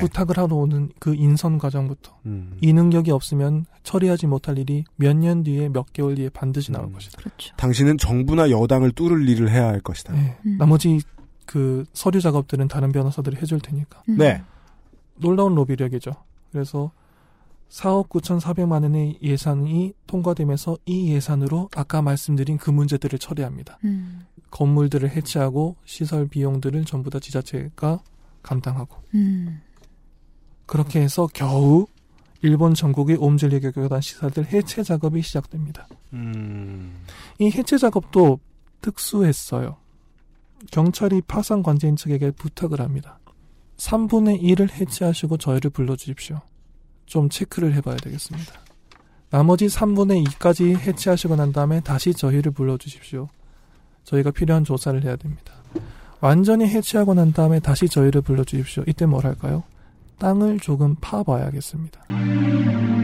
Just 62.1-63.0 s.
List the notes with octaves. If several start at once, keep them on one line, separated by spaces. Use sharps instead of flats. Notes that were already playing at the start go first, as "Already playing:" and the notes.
Already playing: A#2 G3 D4
C#4
A2 G3 A#3